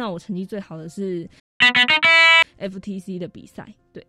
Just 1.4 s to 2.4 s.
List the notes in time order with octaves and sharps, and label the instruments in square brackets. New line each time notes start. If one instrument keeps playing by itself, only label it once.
[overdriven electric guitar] B3
B3
D#4
E4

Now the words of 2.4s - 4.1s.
FTC 的比赛，对。